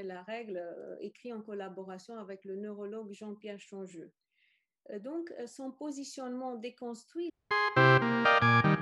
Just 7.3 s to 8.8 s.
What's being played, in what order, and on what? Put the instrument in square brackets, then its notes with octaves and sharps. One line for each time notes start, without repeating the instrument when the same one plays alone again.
[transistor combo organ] G#4 C6
C3 E4 G4 C5
A#3
A#4 D5 D#5 F5 G5
A#2 G#5 D6
D#3 G3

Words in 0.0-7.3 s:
la règle, euh, écrit en collaboration avec le neurologue Jean-Pierre Changeux. Euh, donc, son positionnement déconstruit